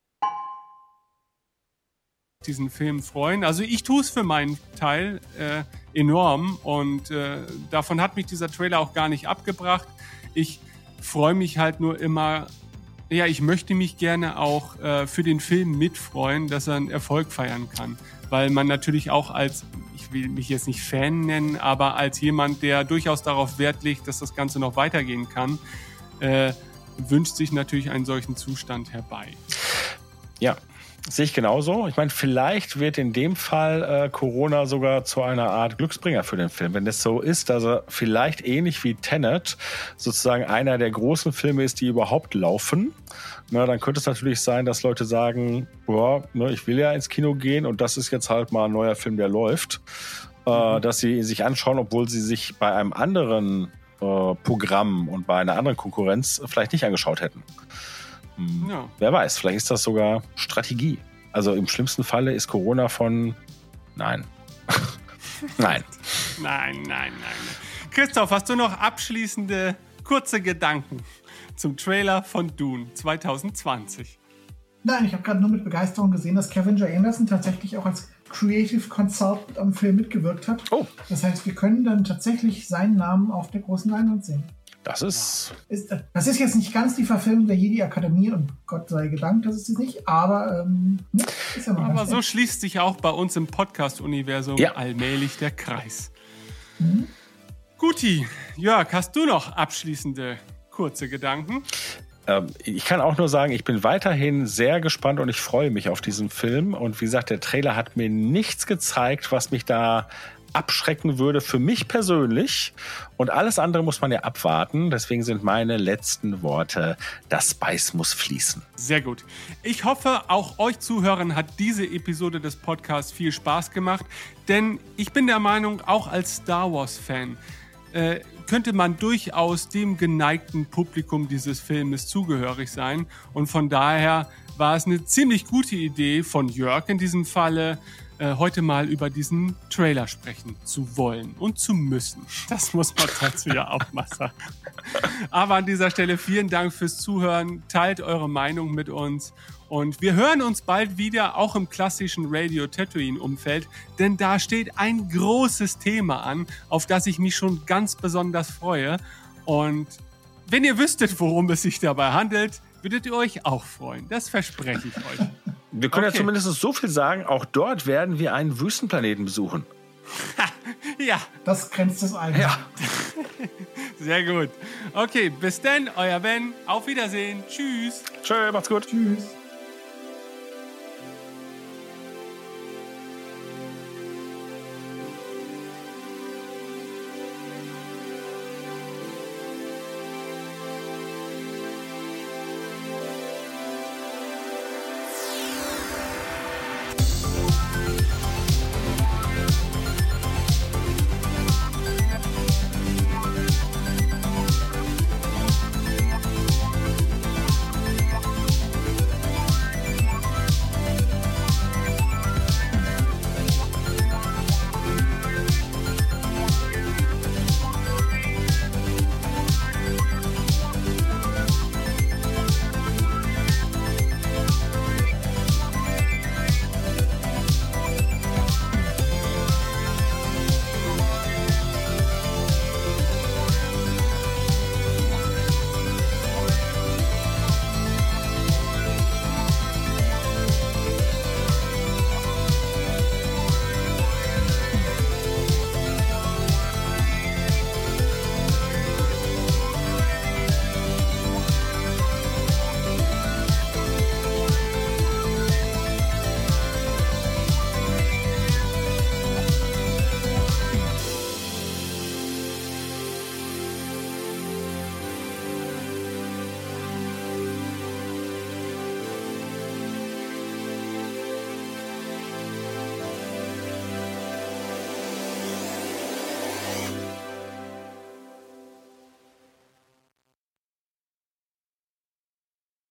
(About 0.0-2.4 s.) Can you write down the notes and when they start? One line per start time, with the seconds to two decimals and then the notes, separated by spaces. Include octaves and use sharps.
0.22 G#5 C6